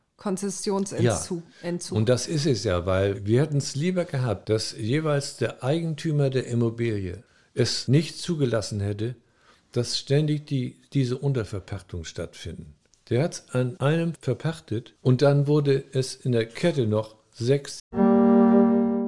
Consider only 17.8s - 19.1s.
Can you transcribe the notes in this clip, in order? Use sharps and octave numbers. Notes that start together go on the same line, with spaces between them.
G3 A#3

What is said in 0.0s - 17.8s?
Konzessionsentzug. Ja. Und das ist es ja, weil wir hätten es lieber gehabt, dass jeweils der Eigentümer der Immobilie es nicht zugelassen hätte, dass ständig die, diese Unterverpachtung stattfinden. Der hat es an einem verpachtet und dann wurde es in der Kette noch sechs,